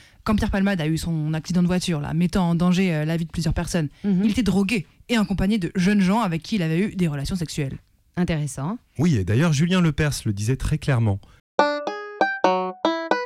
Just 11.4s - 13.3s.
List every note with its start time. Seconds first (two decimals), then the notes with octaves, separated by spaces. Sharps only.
11.59 D4
11.87 G#4
12.21 G5
12.44 F#3
12.85 E4
13.11 B4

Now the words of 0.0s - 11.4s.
quand Pierre Palmade a eu son accident de voiture, là, mettant en danger euh, la vie de plusieurs personnes, il était drogué et accompagné de jeunes gens avec qui il avait eu des relations sexuelles. Intéressant. Oui, et d'ailleurs, Julien Lepers le disait très clairement.